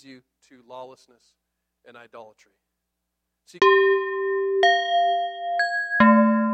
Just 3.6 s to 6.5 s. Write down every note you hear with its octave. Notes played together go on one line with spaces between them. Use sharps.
G4
F5
G#6
A3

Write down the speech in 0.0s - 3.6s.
you to lawlessness and idolatry. See,